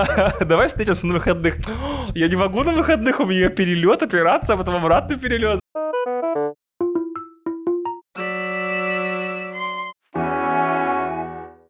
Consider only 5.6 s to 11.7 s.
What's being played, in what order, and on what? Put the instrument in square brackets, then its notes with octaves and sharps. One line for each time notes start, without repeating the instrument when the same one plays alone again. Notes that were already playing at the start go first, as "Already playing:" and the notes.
[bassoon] D#4
B4
B3
E4
D3
[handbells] F4
E4
E6
E4
F4
A#5
[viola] F#3 D5 [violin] E6 B6
[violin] C6
[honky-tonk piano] E2 [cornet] C#4 [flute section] E4 E5 G#5 [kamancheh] F#4